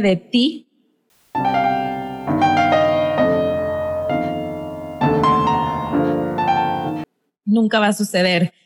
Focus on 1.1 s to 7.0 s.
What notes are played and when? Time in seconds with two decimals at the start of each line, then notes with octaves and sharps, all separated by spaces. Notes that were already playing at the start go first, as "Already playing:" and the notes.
1.35 C2 C3 G3 A5
1.45 G5
1.54 F5
1.64 G5
2.27 G1 G2 D#3
2.42 G5
2.57 F5
2.72 D#5
3.18 F1 F2 D3 D#5
4.09 G1 F2 D#3 F5
5.01 F1 D#2 D3 A3 A5
5.24 C6
5.47 A#5
5.93 G2 D3 F3 A#3
6.38 A5
6.48 G5
6.56 A5
6.84 D#3 A#3